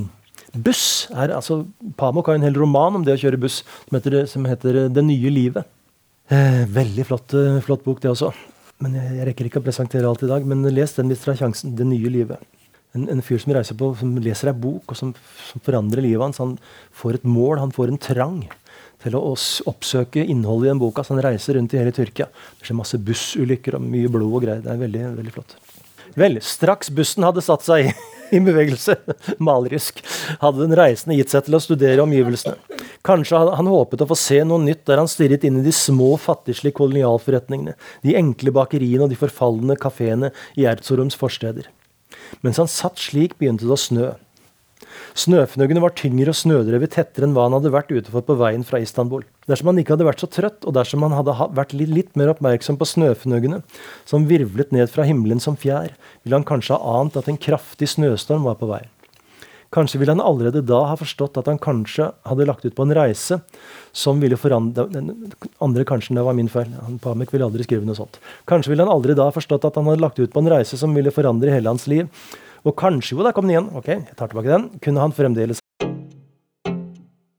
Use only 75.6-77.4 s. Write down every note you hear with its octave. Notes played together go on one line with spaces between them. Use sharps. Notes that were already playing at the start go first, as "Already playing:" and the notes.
C#3 F3 A#3 D#4 G#4
F2 C3 F3 A3